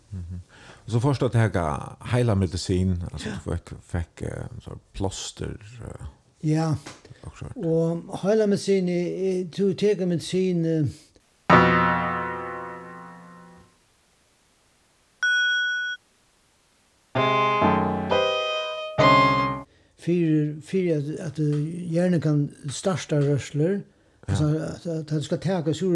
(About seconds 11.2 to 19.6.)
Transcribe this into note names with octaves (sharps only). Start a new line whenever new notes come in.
F2 B2
F#6
C3 G#3
F#2 D#3 A3
G4 B4 C5 D#5
C2 D3 C#4 D#5 C6